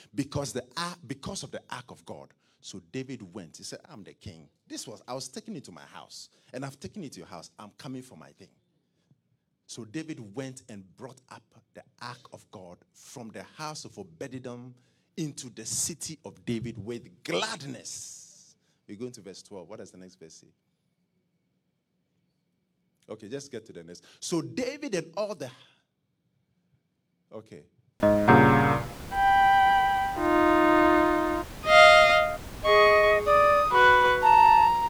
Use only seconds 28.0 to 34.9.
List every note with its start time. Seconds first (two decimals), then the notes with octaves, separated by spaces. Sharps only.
28.03 G#2 D#5
28.28 G2 A#2 C#3 F#5 A#5 G6
29.14 G5 B5
30.19 D#4 F4
31.67 D#5 F5
32.63 G#4 D#5 C#6
33.26 D5 D#6
33.71 F#4 B4 B5
34.23 A5 A#5